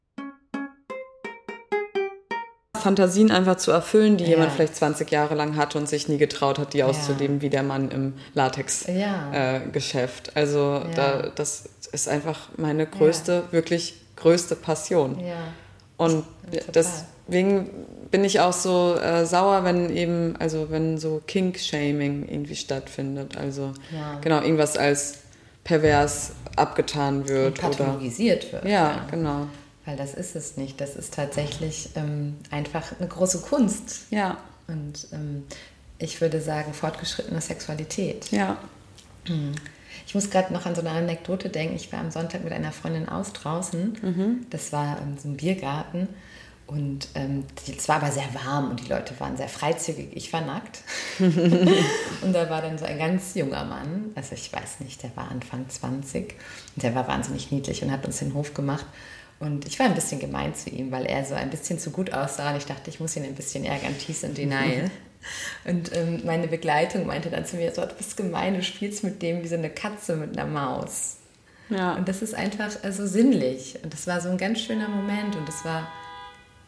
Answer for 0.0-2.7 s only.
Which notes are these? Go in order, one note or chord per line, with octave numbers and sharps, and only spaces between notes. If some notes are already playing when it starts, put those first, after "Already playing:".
C#4
C#4
C5
A#4
A#4
G#4
G4
A#4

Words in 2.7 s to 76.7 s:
Fantasien einfach zu erfüllen, die ja. jemand vielleicht 20 Jahre lang hatte und sich nie getraut hat, die auszuleben, wie der Mann im Latex-Geschäft. Äh, also da, das ist einfach meine größte, ja. wirklich größte Passion. Ja. Und deswegen bin ich auch so äh, sauer, wenn eben, also wenn so Kink-Shaming irgendwie stattfindet. Also ja. genau, irgendwas als pervers abgetan wird. Und pathologisiert oder, wird. Ja, genau. Weil das ist es nicht. Das ist tatsächlich ähm, einfach eine große Kunst. Ja. Und ähm, ich würde sagen, fortgeschrittene Sexualität. Ja. Mhm. Ich muss gerade noch an so eine Anekdote denken. Ich war am Sonntag mit einer Freundin aus draußen. Mhm. Das war so ein Biergarten. Und ähm, es war aber sehr warm und die Leute waren sehr freizügig. Ich war nackt. und da war dann so ein ganz junger Mann, also ich weiß nicht, der war Anfang 20 und der war wahnsinnig niedlich und hat uns den Hof gemacht. Und ich war ein bisschen gemein zu ihm, weil er so ein bisschen zu gut aussah und ich dachte, ich muss ihn ein bisschen ärgern, tease and denial. Und ähm, meine Begleitung meinte dann zu mir, so, du bist gemein, du spielst mit dem wie so eine Katze mit einer Maus. Ja. Und das ist einfach so also sinnlich. Und das war so ein ganz schöner Moment und das war